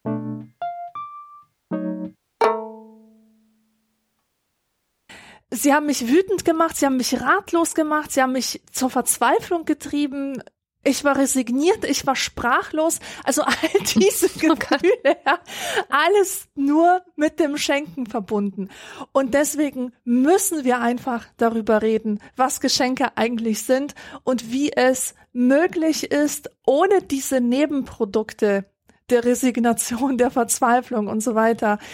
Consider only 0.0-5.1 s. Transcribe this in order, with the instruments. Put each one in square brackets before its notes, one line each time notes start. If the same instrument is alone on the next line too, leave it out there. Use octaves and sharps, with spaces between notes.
[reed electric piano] B2 A3 D4
F5
D6
F#3 A3 D#4 C#5
[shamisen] A3 A#4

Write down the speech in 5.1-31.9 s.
Sie haben mich wütend gemacht, sie haben mich ratlos gemacht, sie haben mich zur Verzweiflung getrieben. Ich war resigniert, ich war sprachlos. Also all diese Gefühle, ja, alles nur mit dem Schenken verbunden. Und deswegen müssen wir einfach darüber reden, was Geschenke eigentlich sind und wie es möglich ist, ohne diese Nebenprodukte der Resignation, der Verzweiflung und so weiter,